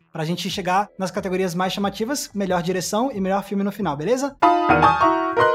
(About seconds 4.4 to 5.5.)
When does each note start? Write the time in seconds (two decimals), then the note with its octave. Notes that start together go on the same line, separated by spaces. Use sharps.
4.42 D#4 F4 F5 A5 B5 D#6
4.69 E2 D#3 D5 F#5 F6 D#7
4.82 G#5 A5 C#6 D#6 G6
5.01 E4 F#4 A#5 C#6
5.37 A#4 B4 D#5 C6 F#6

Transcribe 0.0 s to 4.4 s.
Pra gente chegar nas categorias mais chamativas, melhor direção e melhor filme no final, beleza?